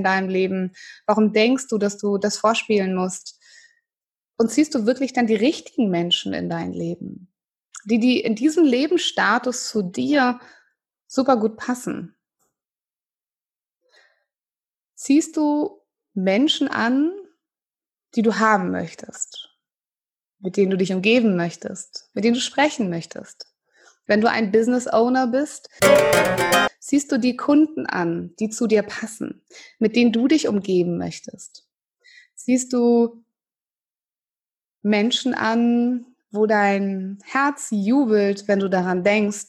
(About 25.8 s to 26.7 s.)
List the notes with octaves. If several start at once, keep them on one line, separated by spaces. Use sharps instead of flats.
G3 A3 B3 C#4
D#3 A3
F3 G#3 D#4
F#3
F3 C4 F4
G#3 C4 D#5 F5